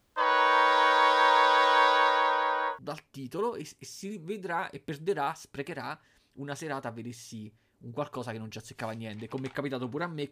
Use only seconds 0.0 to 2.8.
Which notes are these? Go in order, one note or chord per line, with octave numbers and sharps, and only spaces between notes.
D#4 A#4 B4 C#5 G5